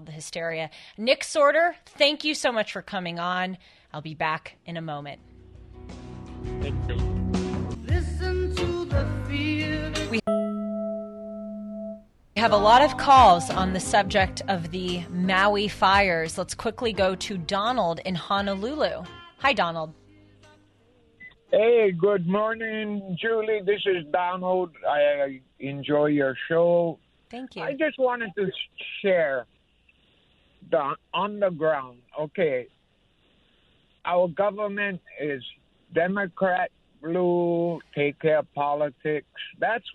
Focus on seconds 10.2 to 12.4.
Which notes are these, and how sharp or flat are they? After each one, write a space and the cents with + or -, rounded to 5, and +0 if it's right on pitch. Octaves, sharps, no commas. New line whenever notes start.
G#3 +0 E5 +0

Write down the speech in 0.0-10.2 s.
of the hysteria. Nick Sortor, thank you so much for coming on. I'll be back in a moment. We